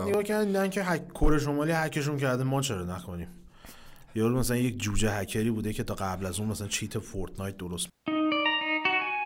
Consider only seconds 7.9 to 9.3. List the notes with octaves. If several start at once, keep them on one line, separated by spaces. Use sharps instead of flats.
D#4
D5
A#5
D#4
F#4
G#5